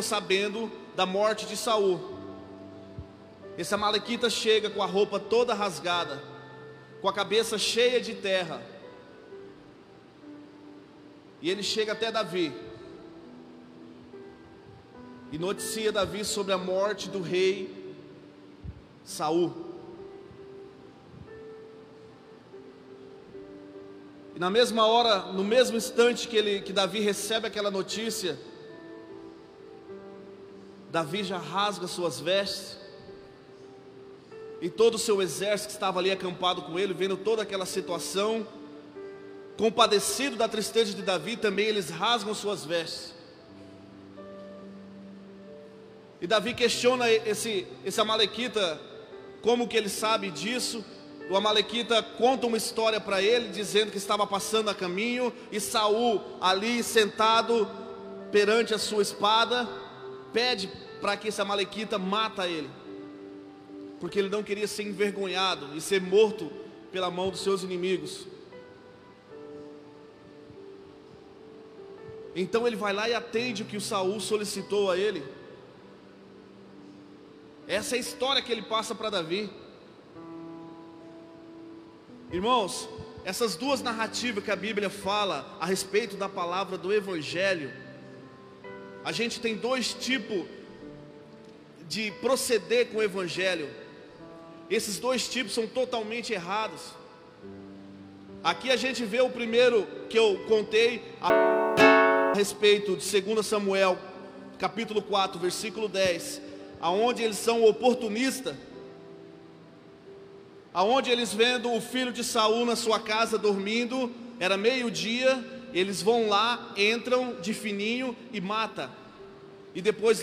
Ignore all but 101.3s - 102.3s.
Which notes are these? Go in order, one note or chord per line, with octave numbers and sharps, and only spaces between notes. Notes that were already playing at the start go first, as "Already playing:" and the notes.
Already playing: F#3 A3 D4 F#4
F#3 A3 C#4 F#4 A4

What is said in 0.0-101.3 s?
sabendo da morte de Saul. Esse Amalequita chega com a roupa toda rasgada, com a cabeça cheia de terra. E ele chega até Davi. E noticia Davi sobre a morte do rei Saul. E na mesma hora, no mesmo instante que, ele, que Davi recebe aquela notícia, Davi já rasga suas vestes, e todo o seu exército que estava ali acampado com ele, vendo toda aquela situação, compadecido da tristeza de Davi, também eles rasgam suas vestes. E Davi questiona esse, esse Amalequita, como que ele sabe disso, o Amalequita conta uma história para ele, dizendo que estava passando a caminho e Saul ali sentado perante a sua espada, pede para que esse Amalequita mata ele, porque ele não queria ser envergonhado e ser morto pela mão dos seus inimigos. Então ele vai lá e atende o que o Saul solicitou a ele. Essa é a história que ele passa para Davi. Irmãos, essas duas narrativas que a Bíblia fala a respeito da palavra do Evangelho, a gente tem dois tipos de proceder com o Evangelho. Esses dois tipos são totalmente errados. Aqui a gente vê o primeiro que eu contei a